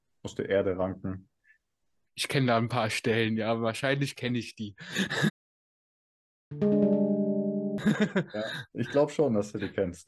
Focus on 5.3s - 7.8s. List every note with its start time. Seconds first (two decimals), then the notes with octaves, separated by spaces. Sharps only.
6.51 D3
6.62 G#3
6.72 D4
6.82 G3
6.93 G4